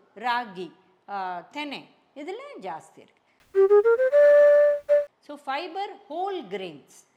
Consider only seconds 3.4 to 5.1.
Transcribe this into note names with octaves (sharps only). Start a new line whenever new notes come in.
G4
G#4
A#4
C5
D5
D5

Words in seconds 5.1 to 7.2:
so fibre whole grains